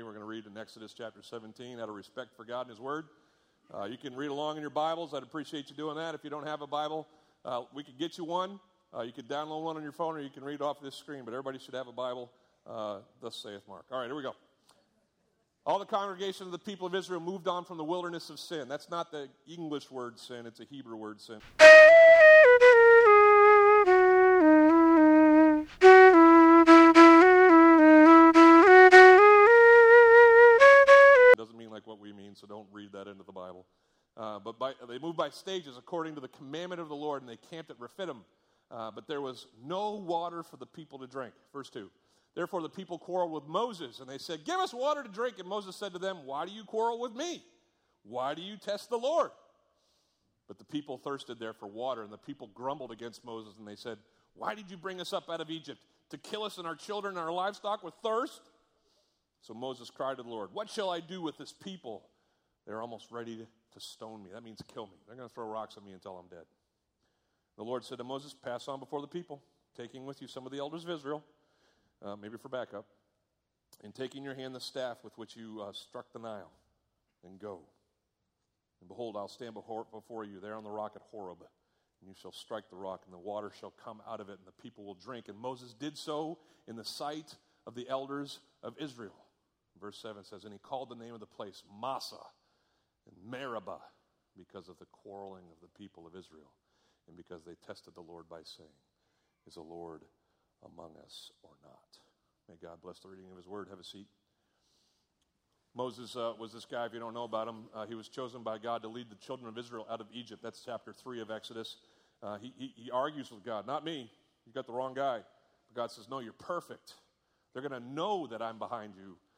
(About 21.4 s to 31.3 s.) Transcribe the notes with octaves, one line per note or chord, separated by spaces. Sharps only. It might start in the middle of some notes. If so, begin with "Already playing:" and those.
D#5
E5
E5
D#5
B4
B4
A#4
A#4
G#4
F#4
D#4
E4
D#4
F#4
F#4
E4
E4
E4
F#4
E4
D#4
E4
E4
G#4
F#4
F#4
G#4
A#4
C#5
C#5
B4